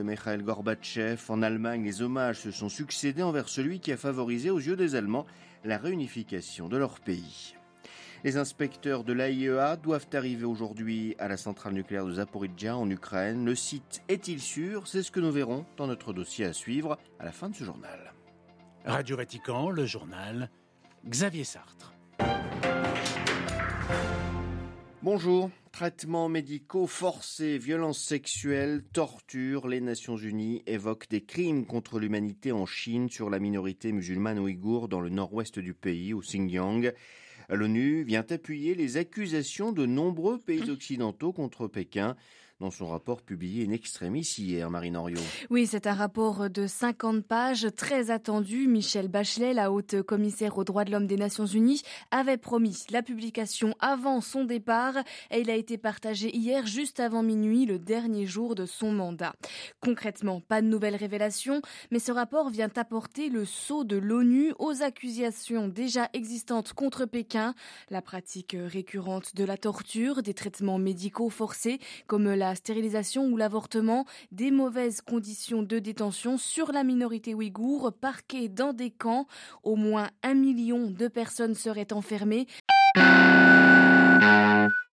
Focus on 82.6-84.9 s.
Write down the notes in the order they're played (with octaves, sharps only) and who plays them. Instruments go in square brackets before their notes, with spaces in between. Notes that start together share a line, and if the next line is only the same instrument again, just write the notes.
[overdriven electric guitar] G5
[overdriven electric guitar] F#3 C4 [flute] F#6
[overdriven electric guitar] G#2